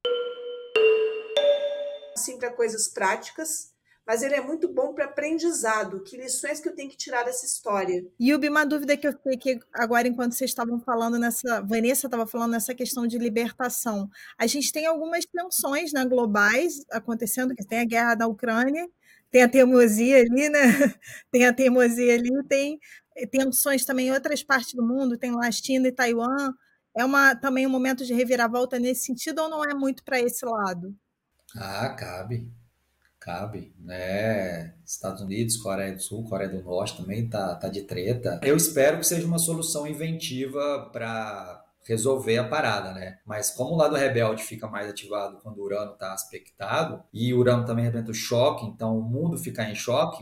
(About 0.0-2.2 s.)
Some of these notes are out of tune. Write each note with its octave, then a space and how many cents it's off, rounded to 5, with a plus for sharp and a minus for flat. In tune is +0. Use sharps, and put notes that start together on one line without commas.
B4 -25
A4 -5
D5 -30